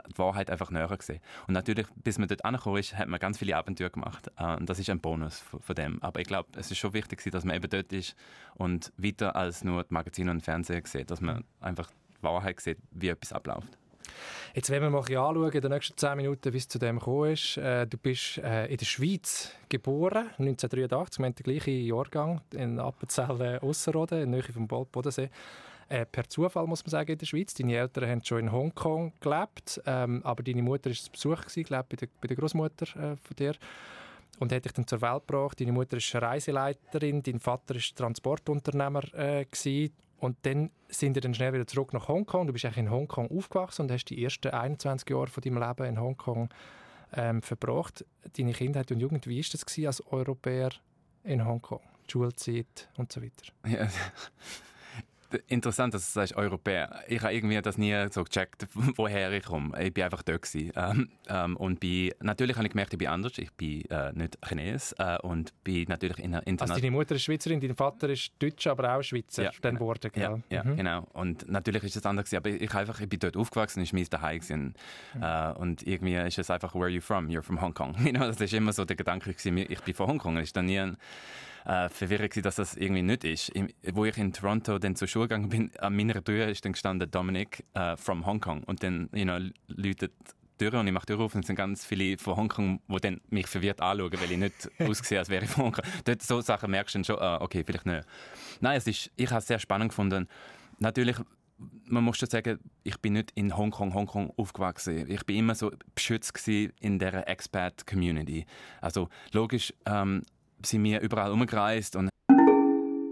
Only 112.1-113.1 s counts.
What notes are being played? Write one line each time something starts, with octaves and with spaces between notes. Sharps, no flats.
C#4
E4
G#4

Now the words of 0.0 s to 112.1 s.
die Wahrheit einfach näher gesehen. Und natürlich, bis man dort angekommen ist, hat man ganz viele Abenteuer gemacht. Äh, und das ist ein Bonus von dem. Aber ich glaube, es ist schon wichtig, dass man eben dort ist und weiter als nur die Magazine und Fernsehen sieht, dass man einfach die Wahrheit sieht, wie etwas abläuft. Jetzt wenn wir mal anschauen, in den nächsten zehn Minuten, wie es zu dem gekommen ist. Äh, du bist äh, in der Schweiz geboren, 1983, wir haben den gleichen Jahrgang, in Appenzell Ausserrhoden, in der Nähe vom Bodensee. äh, per Zufall, muss man sagen, in der Schweiz. Deine Eltern haben schon in Hongkong gelebt, ähm, aber deine Mutter war zu Besuch, gewesen, glaube bei der, bei der Großmutter äh, von dir und hat dich dann zur Welt gebracht. Deine Mutter ist Reiseleiterin, dein Vater ist Transportunternehmer äh. Und dann sind wir dann schnell wieder zurück nach Hongkong. Du bist eigentlich in Hongkong aufgewachsen und hast die ersten 21 Jahre von deinem Leben in Hongkong ähm, verbracht. Deine Kindheit und Jugend, wie war das als Europäer in Hongkong? Schulzeit und so weiter. Ja, interessant, dass du sagst Europäer. Ich habe irgendwie das nie so gecheckt, woher ich komme. Ich bin einfach dort gewesen. Ähm, ähm, und bin, natürlich habe ich gemerkt, ich bin anders. Ich bin äh, nicht Chines äh, und bin natürlich in einer Also deine Mutter ist Schweizerin, dein Vater ist Deutscher, aber auch Schweizer, ja, dann genau. wurde, Ja, ja mhm. genau. Und natürlich ist es anders gewesen, aber ich einfach, ich bin dort aufgewachsen, ich bin daheim gewesen. Mhm. Äh, und irgendwie ist es einfach, where are you from? You're from Hong Kong. You know, das ist immer so der Gedanke gewesen, ich bin von Hongkong. Es ist dann nie ein, äh, verwirrt dass das irgendwie nicht ist. Im, wo ich in Toronto dann zur Schule gegangen bin, an meiner Tür ist dann gestanden Dominic äh, from Hong Kong und dann, you know, läutet Tür und ich mache Tür auf und es sind ganz viele von Hongkong, die dann mich verwirrt anschauen, weil ich nicht aussehe, als wäre ich von Hongkong. Dort so Sachen merkst du dann schon, uh, okay, vielleicht nicht. Nein, es ist, ich habe es sehr spannend gefunden. Natürlich, man muss schon sagen, ich bin nicht in Hongkong, Hongkong aufgewachsen. Ich bin immer so beschützt in der Expat-Community. Also logisch ähm, sind wir überall umgereist und